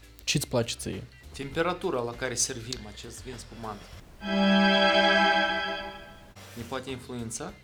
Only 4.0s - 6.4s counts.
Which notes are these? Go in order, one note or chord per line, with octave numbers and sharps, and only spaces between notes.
G3 E4 E5 G#5 G6 G#6